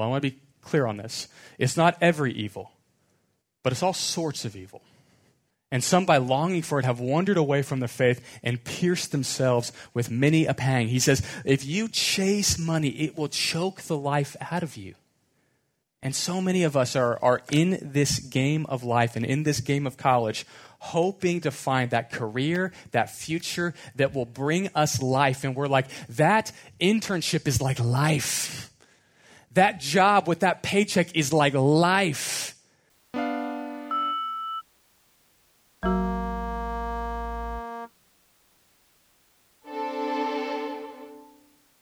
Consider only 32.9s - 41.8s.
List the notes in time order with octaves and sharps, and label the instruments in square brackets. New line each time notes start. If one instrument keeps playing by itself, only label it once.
[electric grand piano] B3 D4 F5
[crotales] E6
[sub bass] A1 [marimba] F#3 F#4 [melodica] A#3
[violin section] C4 D4 A4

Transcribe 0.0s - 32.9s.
I want to be clear on this. It's not every evil, but it's all sorts of evil. And some, by longing for it, have wandered away from the faith and pierced themselves with many a pang. He says, if you chase money, it will choke the life out of you. And so many of us are, are in this game of life and in this game of college, hoping to find that career, that future that will bring us life. And we're like, that internship is like life. That job with that paycheck is like life.